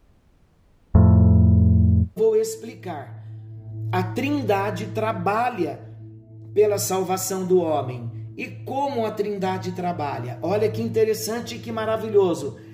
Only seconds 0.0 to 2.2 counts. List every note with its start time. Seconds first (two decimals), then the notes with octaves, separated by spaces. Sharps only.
0.95 F2 A2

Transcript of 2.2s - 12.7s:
vou explicar. A Trindade trabalha pela salvação do homem. E como a Trindade trabalha? Olha que interessante e que maravilhoso